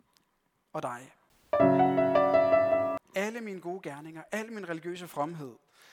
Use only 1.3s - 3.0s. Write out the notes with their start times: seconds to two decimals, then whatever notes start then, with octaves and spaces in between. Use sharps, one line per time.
1.53 D5
1.60 C#3 F#3 E5
1.79 F#5
1.97 E5
2.15 D5
2.34 E5
2.52 E5
2.72 E5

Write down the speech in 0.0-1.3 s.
og dig,